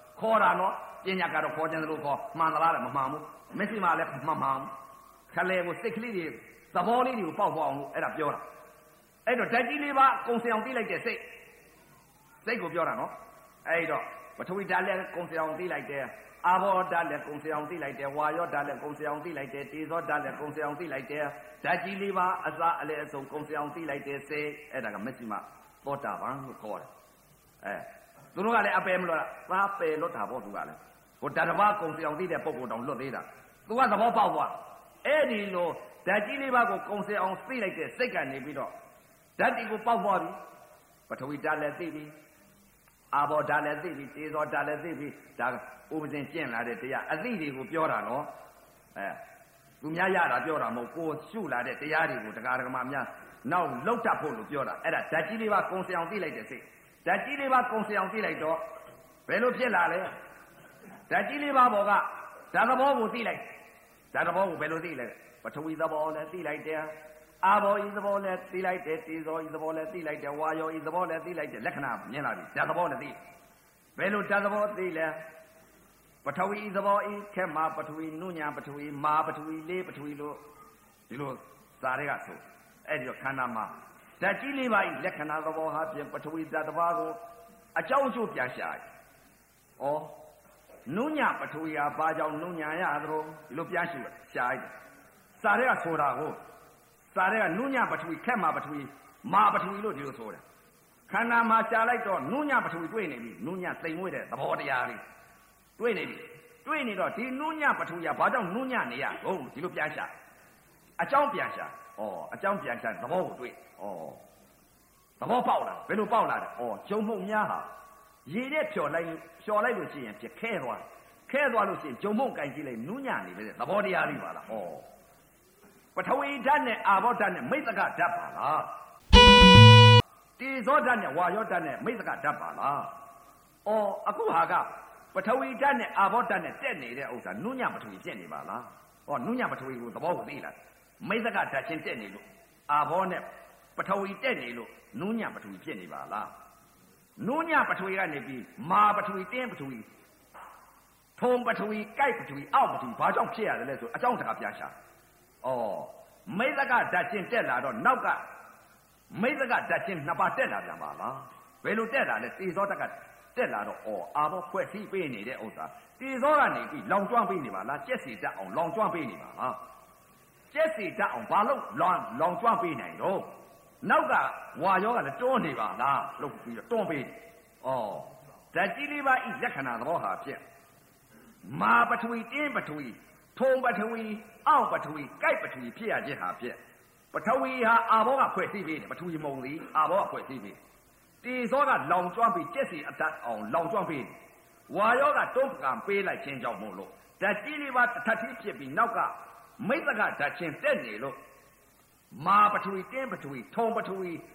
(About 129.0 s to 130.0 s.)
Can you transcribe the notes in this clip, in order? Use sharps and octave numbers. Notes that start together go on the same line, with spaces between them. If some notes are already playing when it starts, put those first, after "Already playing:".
G#3 B4
G#3
F#3
A2